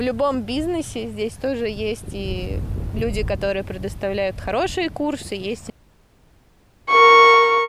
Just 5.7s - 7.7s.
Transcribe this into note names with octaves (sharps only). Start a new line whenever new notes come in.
A#4 C#6